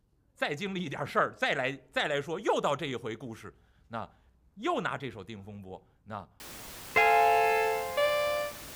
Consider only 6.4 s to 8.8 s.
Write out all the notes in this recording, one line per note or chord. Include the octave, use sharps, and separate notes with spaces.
A4 C5 F5 G#5
D5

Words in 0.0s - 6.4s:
再经历一点事儿，再来再来说，又到这一回故事，那又拿这首《定风波》，那